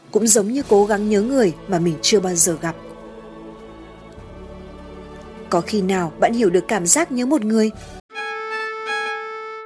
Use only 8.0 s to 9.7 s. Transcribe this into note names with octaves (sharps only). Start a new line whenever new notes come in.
A4 G#5
A5
G#5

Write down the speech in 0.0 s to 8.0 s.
cũng giống như cố gắng nhớ người mà mình chưa bao giờ gặp. Có khi nào bạn hiểu được cảm giác nhớ một người